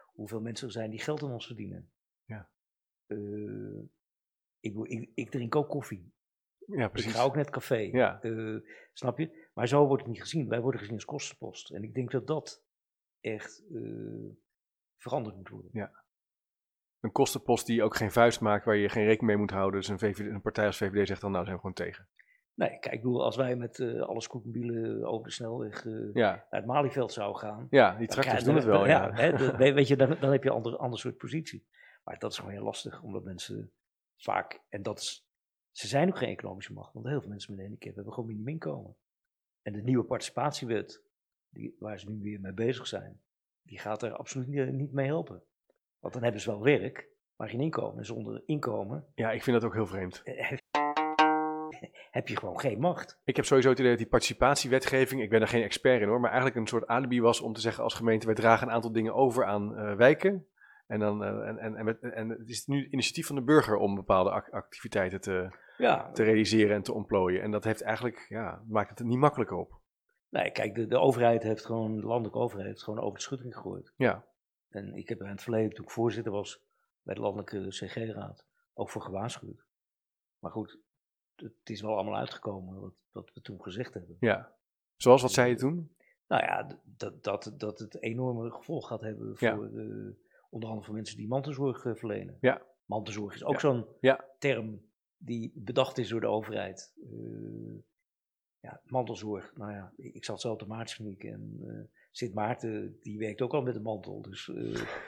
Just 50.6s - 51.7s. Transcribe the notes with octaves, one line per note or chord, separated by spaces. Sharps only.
D3
D#3
D#3